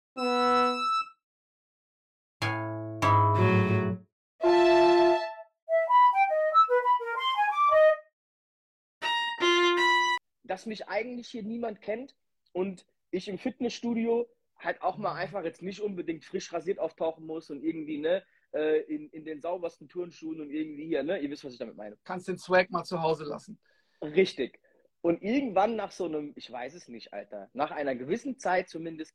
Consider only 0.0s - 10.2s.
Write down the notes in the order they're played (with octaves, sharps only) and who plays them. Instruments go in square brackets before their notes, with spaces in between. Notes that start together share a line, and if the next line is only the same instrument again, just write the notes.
[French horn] B3 [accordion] E6
[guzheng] A2 F5 G#5
G#2 E4
[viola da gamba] A2 F#3
[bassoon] F4 [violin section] E5 A5
[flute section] E5
B5
G5
D#5
E6
B4
B5
A#4
C6
G#5
D6
D#5
[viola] A#5
F4
B5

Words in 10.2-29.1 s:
dass mich eigentlich hier niemand kennt und ich im Fitnessstudio halt auch mal mhm. einfach jetzt nicht unbedingt frisch rasiert auftauchen muss und irgendwie, ne, äh, in, in den saubersten Turnschuhen und irgendwie hier, ne, ihr wisst, was ich damit meine. Kannst den Swag mal zu Hause lassen. Richtig. Und irgendwann nach so einem, ich weiß es nicht, Alter, nach einer gewissen Zeit zumindest